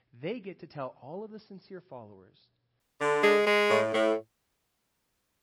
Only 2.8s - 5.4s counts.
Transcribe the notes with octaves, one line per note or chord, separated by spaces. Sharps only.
D3
G#3
G#3
A2
A2